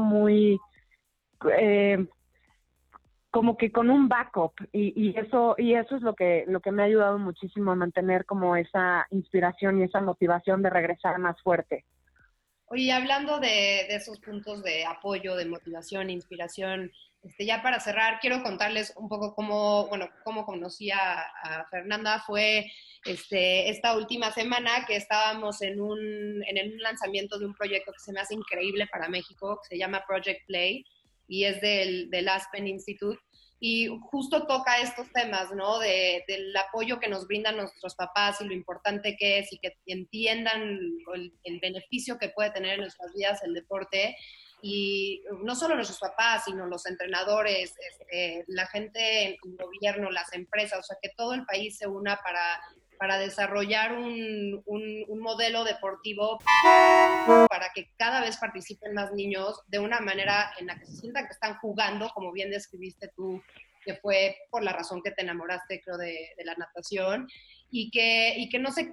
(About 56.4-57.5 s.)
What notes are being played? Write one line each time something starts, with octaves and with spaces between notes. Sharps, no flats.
A5 B5 C6 D6
E4 F#4 A#5 B5
A#3 E4